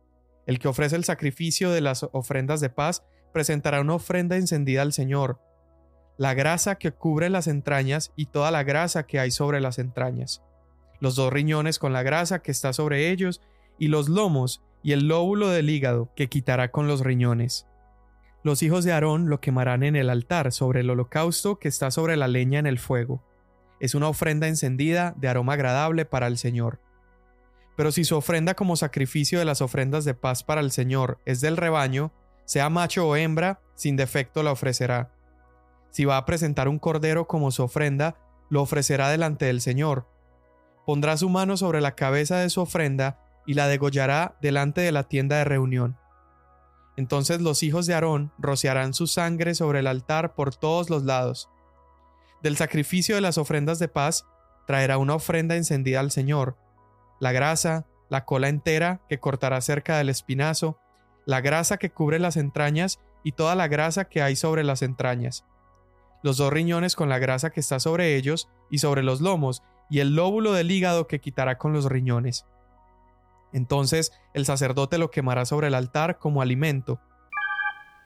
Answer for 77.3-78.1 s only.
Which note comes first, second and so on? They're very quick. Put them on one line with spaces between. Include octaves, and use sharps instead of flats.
D6 G#5 G6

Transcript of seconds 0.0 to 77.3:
El que ofrece el sacrificio de las ofrendas de paz presentará una ofrenda encendida al Señor, la grasa que cubre las entrañas y toda la grasa que hay sobre las entrañas, los dos riñones con la grasa que está sobre ellos, y los lomos y el lóbulo del hígado que quitará con los riñones. Los hijos de Aarón lo quemarán en el altar sobre el holocausto que está sobre la leña en el fuego. Es una ofrenda encendida de aroma agradable para el Señor. Pero si su ofrenda como sacrificio de las ofrendas de paz para el Señor es del rebaño, sea macho o hembra, sin defecto la ofrecerá. Si va a presentar un cordero como su ofrenda, lo ofrecerá delante del Señor. Pondrá su mano sobre la cabeza de su ofrenda y la degollará delante de la tienda de reunión. Entonces los hijos de Aarón rociarán su sangre sobre el altar por todos los lados. Del sacrificio de las ofrendas de paz traerá una ofrenda encendida al Señor, la grasa, la cola entera que cortará cerca del espinazo, la grasa que cubre las entrañas y toda la grasa que hay sobre las entrañas, los dos riñones con la grasa que está sobre ellos y sobre los lomos, y el lóbulo del hígado que quitará con los riñones. Entonces el sacerdote lo quemará sobre el altar como alimento.